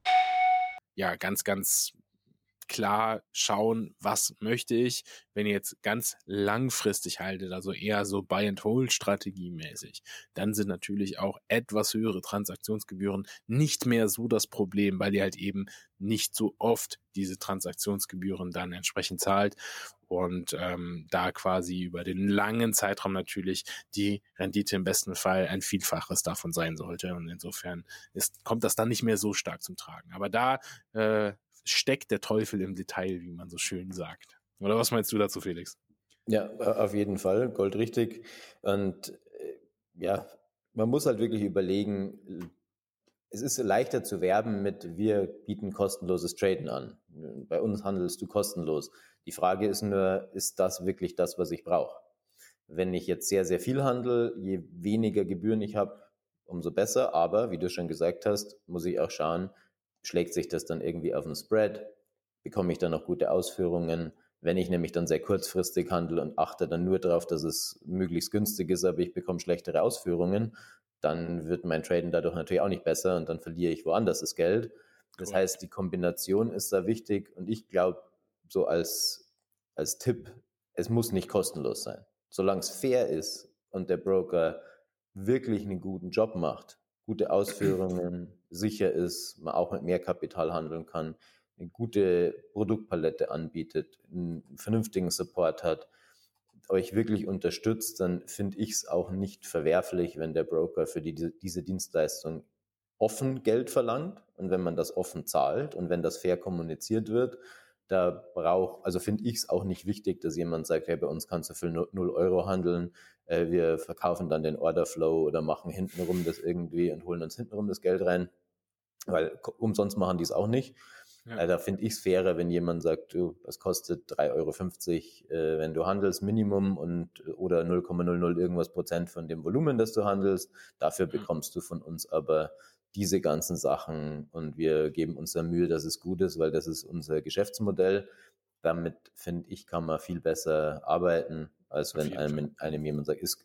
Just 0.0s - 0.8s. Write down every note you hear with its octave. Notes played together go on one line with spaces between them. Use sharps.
F#5